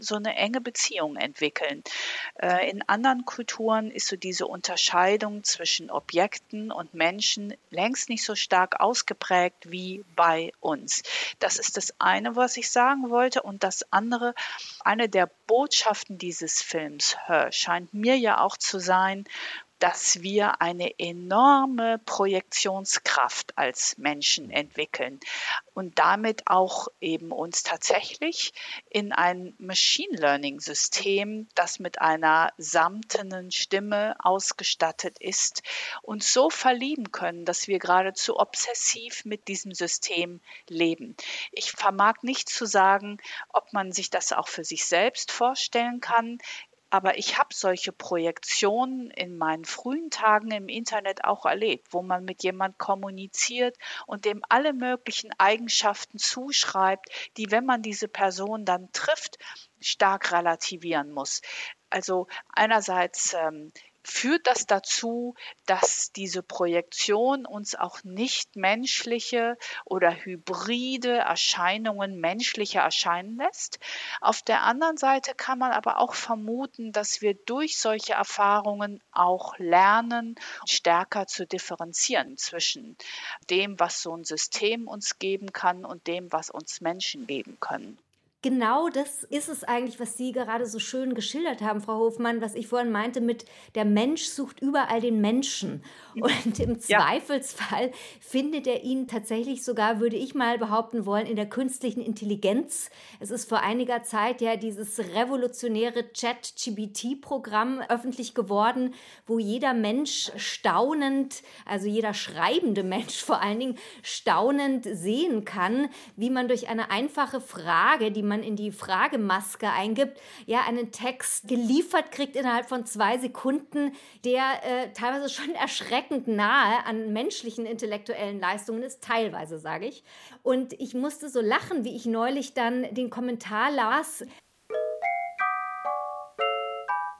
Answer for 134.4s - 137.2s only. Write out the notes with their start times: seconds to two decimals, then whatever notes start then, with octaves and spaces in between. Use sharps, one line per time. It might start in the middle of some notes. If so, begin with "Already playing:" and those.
134.70 A4 B4 D#5
135.02 F5 G5 C7 C#7
135.39 F#5 D6 D#6 G6 B6 D7
135.85 D5 F#5 G#5 C#6 D6
136.39 A4 C#5 F5 E6 C7 F7
136.88 G#5 B5 D6 G6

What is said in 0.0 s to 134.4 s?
so eine enge Beziehung entwickeln. Äh, in anderen Kulturen ist so diese Unterscheidung zwischen Objekten und Menschen längst nicht so stark ausgeprägt wie bei uns. Das ist das eine, was ich sagen wollte. Und das andere, eine der Botschaften dieses Films scheint mir ja auch zu sein, dass wir eine enorme Projektionskraft als Menschen entwickeln und damit auch eben uns tatsächlich in ein Machine Learning System, das mit einer samtenen Stimme ausgestattet ist, uns so verlieben können, dass wir geradezu obsessiv mit diesem System leben. Ich vermag nicht zu sagen, ob man sich das auch für sich selbst vorstellen kann. Aber ich habe solche Projektionen in meinen frühen Tagen im Internet auch erlebt, wo man mit jemand kommuniziert und dem alle möglichen Eigenschaften zuschreibt, die, wenn man diese Person dann trifft, stark relativieren muss. Also einerseits ähm, führt das dazu, dass diese Projektion uns auch nicht menschliche oder hybride Erscheinungen menschlicher erscheinen lässt. Auf der anderen Seite kann man aber auch vermuten, dass wir durch solche Erfahrungen auch lernen, stärker zu differenzieren zwischen dem, was so ein System uns geben kann und dem, was uns Menschen geben können. Genau das ist es eigentlich, was Sie gerade so schön geschildert haben, Frau Hofmann, was ich vorhin meinte mit der Mensch sucht überall den Menschen. Und im Zweifelsfall ja. findet er ihn tatsächlich sogar, würde ich mal behaupten wollen, in der künstlichen Intelligenz. Es ist vor einiger Zeit ja dieses revolutionäre Chat-GBT-Programm öffentlich geworden, wo jeder Mensch staunend, also jeder schreibende Mensch vor allen Dingen staunend sehen kann, wie man durch eine einfache Frage, die man in die Fragemaske eingibt, ja einen Text geliefert kriegt innerhalb von zwei Sekunden, der äh, teilweise schon erschreckend nahe an menschlichen intellektuellen Leistungen ist, teilweise sage ich. Und ich musste so lachen, wie ich neulich dann den Kommentar las,